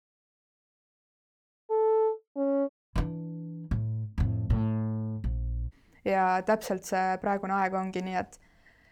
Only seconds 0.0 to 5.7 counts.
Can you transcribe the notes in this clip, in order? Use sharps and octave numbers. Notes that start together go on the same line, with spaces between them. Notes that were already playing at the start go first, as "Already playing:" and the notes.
A4
C#4
E3 D4
A2
F2 A2
A2
A#1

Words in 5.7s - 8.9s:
ja täpselt see praegune aeg ongi nii, et